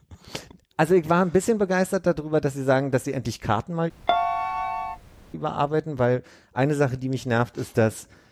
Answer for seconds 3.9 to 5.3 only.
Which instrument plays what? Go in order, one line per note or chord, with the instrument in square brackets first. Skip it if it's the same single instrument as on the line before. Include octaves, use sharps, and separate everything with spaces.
[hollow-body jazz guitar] F5 [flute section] F#5 A5 C#6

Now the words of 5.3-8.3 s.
überarbeiten, weil eine Sache, die mich nervt, ist, dass